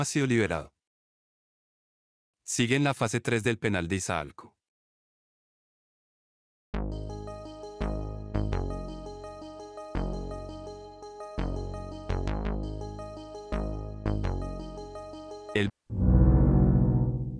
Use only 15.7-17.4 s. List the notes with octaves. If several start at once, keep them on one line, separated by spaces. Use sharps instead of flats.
F#1 B1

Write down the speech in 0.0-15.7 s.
sido liberado. Sigue en la fase 3 del penal de Izalco. El